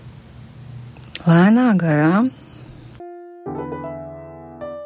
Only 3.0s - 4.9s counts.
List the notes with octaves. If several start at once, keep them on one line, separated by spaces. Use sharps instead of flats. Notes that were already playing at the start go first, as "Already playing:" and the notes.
Already playing: F4
E2 D3 G4
A4
B4
B4
E5
D5